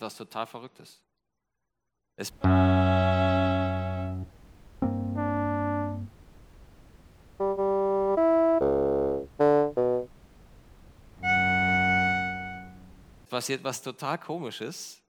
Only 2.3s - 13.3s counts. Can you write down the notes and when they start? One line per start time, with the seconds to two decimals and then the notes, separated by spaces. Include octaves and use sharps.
2.44 F#2 C#4 E5
4.82 G2 A#3 C4
5.17 D4
7.40 G3
7.57 G3
8.17 E4
8.61 C#2
9.40 D3
9.77 B2
11.21 F#2 F#5